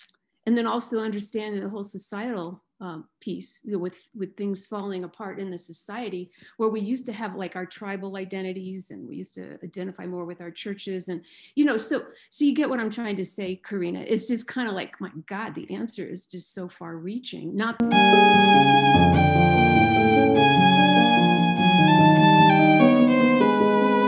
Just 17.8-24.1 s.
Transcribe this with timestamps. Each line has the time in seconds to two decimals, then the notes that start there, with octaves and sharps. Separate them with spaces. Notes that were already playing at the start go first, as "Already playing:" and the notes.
Already playing: A#3
17.93 G3 G#5
18.13 G#4
18.34 G3
18.54 C#3
18.74 C#3
18.94 F2
19.14 D3 G5
19.35 F3
19.55 A#3
19.75 A2
19.96 A3
20.16 C#4
20.36 C#3 G#5
20.57 F#3
20.77 D4
20.96 A#3
21.17 F3
21.38 F3
21.58 F#3 G#5
21.78 D#3
21.88 A5
21.99 D#3
22.18 G3 A5
22.39 G3
22.49 G5
22.59 D#4
22.80 B3 C#5
22.99 B3
23.10 C5
23.20 B3
23.40 G#3 B4
23.61 G#3
23.81 C4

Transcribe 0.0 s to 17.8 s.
and then also understanding the whole societal um, piece you know, with with things falling apart in the society where we used to have like our tribal identities and we used to identify more with our churches and you know so so you get what i'm trying to say karina? It's just kind of like my god the answer is just so far reaching not